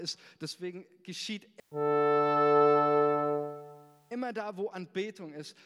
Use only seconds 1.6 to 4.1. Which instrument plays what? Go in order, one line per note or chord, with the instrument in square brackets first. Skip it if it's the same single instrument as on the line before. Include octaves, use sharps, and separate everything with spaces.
[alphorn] D3 [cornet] A4